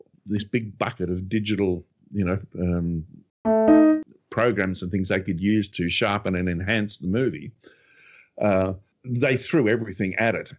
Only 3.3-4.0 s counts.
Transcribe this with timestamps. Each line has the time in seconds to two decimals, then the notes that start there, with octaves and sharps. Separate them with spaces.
3.45 A3
3.68 D#4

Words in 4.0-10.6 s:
programs and things they could use to sharpen and enhance the movie. Uh, they threw everything at it.